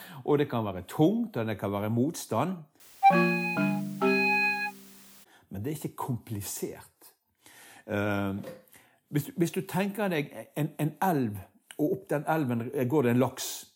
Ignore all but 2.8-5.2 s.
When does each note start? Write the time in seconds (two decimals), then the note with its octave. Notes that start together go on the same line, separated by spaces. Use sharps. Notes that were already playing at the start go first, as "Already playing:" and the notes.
3.03 G5
3.10 F3 A#3 F4 G#5
3.56 D3 G3 D4
4.01 G3 C4 G4 G#5